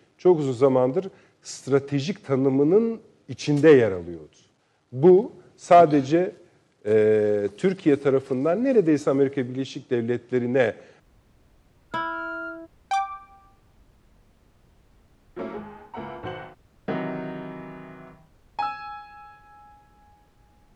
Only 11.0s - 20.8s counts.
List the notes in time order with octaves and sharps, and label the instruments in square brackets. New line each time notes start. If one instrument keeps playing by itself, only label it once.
[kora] E4 [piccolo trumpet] F6
[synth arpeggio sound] G5 D6
[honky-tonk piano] F3 F#3 A3 A#3 C#4 E4
D#2 G#3 G#4
C#2 A#3 E4 E5 F#5 A#5
B1 D#3 F#4 C5 F#5 F#7
[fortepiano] C3 D#3 E3 F#3 D#4
[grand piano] G#5 E6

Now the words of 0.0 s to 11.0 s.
çok uzun zamandır stratejik tanımının içinde yer alıyordu. Bu sadece e, Türkiye tarafından neredeyse Amerika Birleşik Devletleri'ne